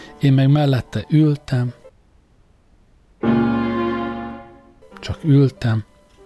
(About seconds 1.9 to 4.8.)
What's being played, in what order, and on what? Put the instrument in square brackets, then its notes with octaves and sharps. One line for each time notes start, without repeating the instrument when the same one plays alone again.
[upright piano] C#2 A#2 [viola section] C#4 F4